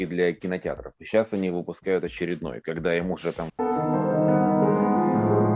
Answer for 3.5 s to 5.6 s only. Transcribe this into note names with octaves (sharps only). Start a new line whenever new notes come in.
B3 A4
D#3
G3 C5
D#3
B3
D#3
G#3
B3
F3
A2
G#3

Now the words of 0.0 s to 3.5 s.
для кинотеатров. И сейчас они выпускают очередной, когда ему уже там